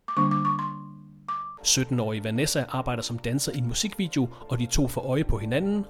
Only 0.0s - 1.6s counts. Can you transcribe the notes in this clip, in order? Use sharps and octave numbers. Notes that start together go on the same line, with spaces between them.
D6
D3 G3 A#3 D4 C#6
D6
C#6
C6
D6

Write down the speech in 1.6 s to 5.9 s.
17-årig Vanessa arbejder som danser i en musikvideo, og de to får øje på hinanden,